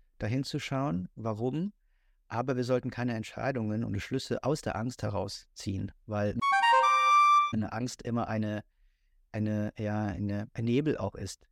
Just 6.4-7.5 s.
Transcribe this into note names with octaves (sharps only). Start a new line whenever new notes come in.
C#6
G5
A#5
C5
D6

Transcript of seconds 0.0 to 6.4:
dahin zu schauen, warum. Aber wir sollten keine Entscheidungen und Schlüsse aus der Angst herausziehen, weil mhm.